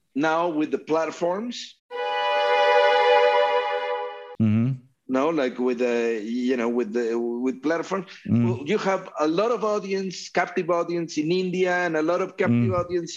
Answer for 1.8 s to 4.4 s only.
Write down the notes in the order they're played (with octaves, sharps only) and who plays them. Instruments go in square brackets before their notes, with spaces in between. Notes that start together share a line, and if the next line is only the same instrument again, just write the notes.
[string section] G#4 B4 D5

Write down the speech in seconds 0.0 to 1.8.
now with the platforms.